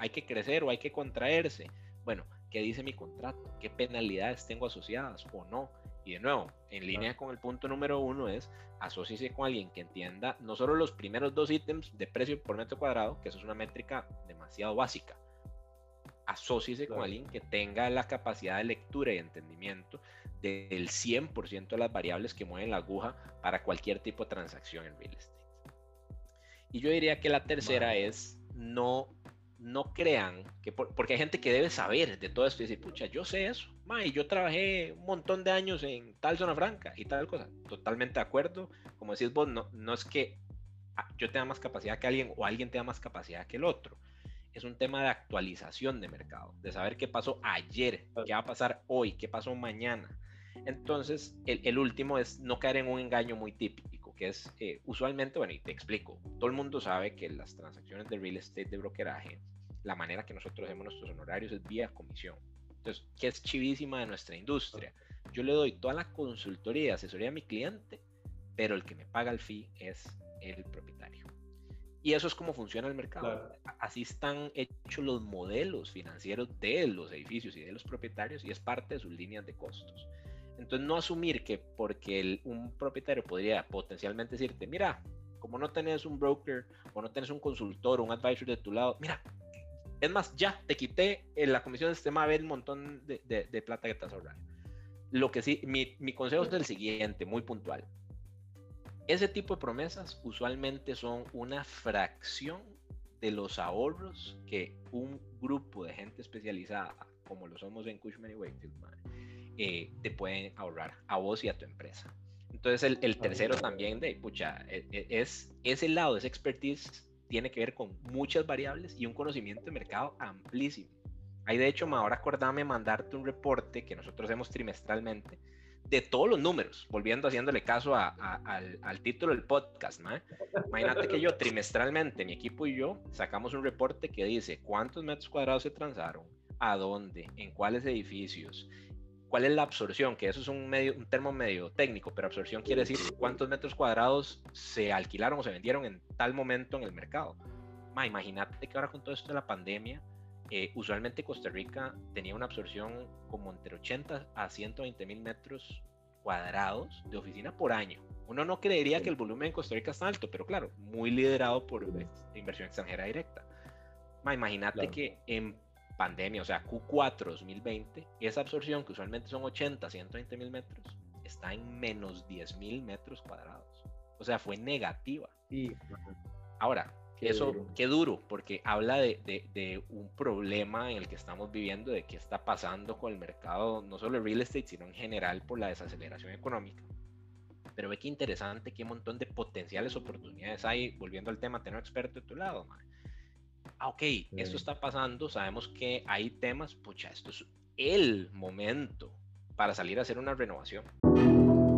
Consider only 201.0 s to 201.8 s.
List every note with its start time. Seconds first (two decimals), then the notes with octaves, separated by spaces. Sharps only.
201.03 E2 D4 F#4
201.19 B2 F#4
201.26 E4
201.36 E2
201.48 E4